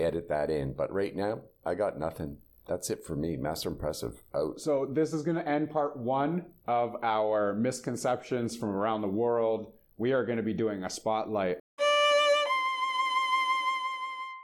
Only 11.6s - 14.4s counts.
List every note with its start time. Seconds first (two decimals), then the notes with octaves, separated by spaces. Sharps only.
11.81 D5
12.50 C6